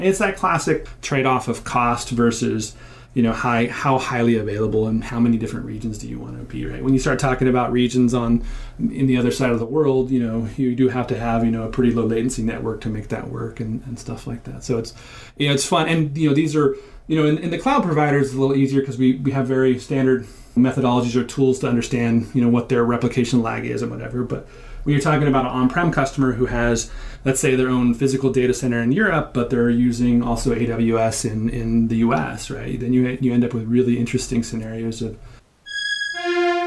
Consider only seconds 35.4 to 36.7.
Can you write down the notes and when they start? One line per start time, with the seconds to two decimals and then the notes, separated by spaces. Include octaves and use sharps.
35.64 G#6
36.13 F4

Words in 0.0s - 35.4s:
It's that classic trade-off of cost versus you know high how highly available and how many different regions do you want to be right? When you start talking about regions on in the other side of the world you know you do have to have you know a pretty low latency network to make that work and, and stuff like that. So it's you know it's fun. And you know these are you know in, in the cloud providers it's a little easier because we, we have very standard methodologies or tools to understand you know what their replication lag is and whatever. But when you're talking about an on-prem customer who has let's say their own physical data center in Europe but they're using also AWS in, in the US right then you, you end up with really interesting scenarios of,